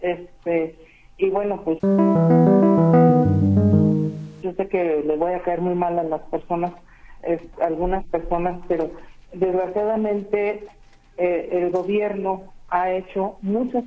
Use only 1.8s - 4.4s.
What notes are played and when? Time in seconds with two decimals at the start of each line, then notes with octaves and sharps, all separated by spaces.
1.83 G3
1.99 E4
2.15 E3
2.30 B3
2.46 G3
2.63 E4
2.78 E3
2.94 B3
3.09 D#3
3.25 G2
3.41 G2
3.57 G#3
3.73 D#3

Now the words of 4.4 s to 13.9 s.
yo sé que le voy a caer muy mal a las personas, algunas personas, pero desgraciadamente eh, el gobierno ha hecho muchas